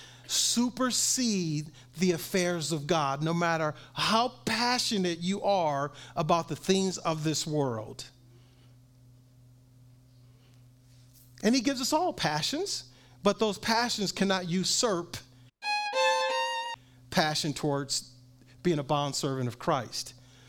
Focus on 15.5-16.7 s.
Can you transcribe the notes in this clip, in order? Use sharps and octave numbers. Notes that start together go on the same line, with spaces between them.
G#5
C5 A5
A#5